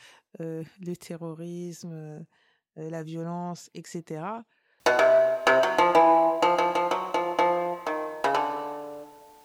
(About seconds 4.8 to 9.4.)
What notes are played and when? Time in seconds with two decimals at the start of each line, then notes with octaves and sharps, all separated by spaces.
4.86 B2
4.99 C3
5.47 C3
5.63 F#3
5.78 F3
5.95 E3
6.42 F3
6.58 F3
6.75 F3
6.91 F#3
7.14 F3
7.39 F3
7.87 D#3
8.24 C#3
8.35 D3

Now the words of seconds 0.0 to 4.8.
le terrorisme, la violence, etc.